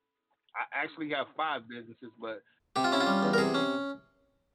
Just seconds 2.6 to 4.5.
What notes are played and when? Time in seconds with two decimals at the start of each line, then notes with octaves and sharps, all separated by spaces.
2.76 C3 G4
2.84 F4
2.92 C#4 E4
3.01 F4
3.07 G3
3.23 E2
3.33 A#4
3.38 C3 G#4
3.54 C#4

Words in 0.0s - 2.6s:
I actually have five businesses, but